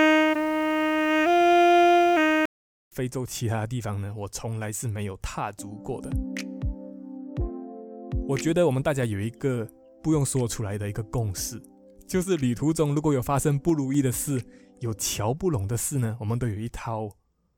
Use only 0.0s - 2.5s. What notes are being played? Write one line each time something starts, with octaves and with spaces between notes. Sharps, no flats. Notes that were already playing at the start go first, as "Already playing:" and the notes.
Already playing: D#4
D#4
F4
D#4